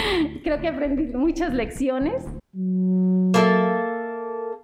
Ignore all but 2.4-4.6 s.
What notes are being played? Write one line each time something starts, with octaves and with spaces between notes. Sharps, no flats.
F#3
A#3 A4 E5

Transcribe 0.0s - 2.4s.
creo que aprendí muchas lecciones